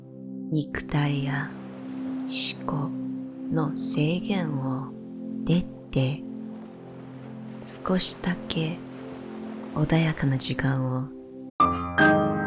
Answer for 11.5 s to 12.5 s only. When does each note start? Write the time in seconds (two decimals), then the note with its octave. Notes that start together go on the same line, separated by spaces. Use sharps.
11.60 F2 D6
11.98 D#3 G#3 D#4 G6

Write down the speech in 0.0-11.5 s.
肉体や思考の制限を出て少しだけ穏やかな時間を